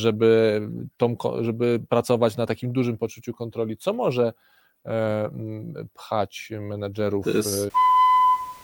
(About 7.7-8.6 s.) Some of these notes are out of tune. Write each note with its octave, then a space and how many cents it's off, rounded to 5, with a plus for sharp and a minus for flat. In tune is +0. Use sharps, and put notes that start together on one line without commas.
B5 +35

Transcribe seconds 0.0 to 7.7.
żeby, tą, żeby pracować na takim dużym poczuciu kontroli, co może e, pchać menedżerów jest,